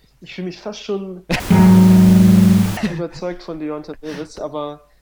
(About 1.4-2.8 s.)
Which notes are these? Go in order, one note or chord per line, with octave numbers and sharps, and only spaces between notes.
G#2 F#3 G#3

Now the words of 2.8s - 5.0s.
überzeugt von Deonta Davis, aber